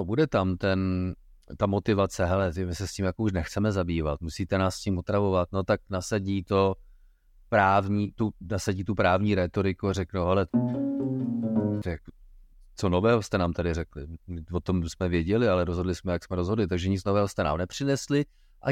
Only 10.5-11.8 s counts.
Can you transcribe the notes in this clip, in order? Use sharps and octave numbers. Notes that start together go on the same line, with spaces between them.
B2
C#4
C3
A#2
A2
G#2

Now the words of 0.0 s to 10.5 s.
bude tam ten, ta motivace, hele, my se s tím jako už nechceme zabývat, musíte nás s tím otravovat, no tak nasadí to právní, tu, nasadí tu právní retoriku a řeknou, hele,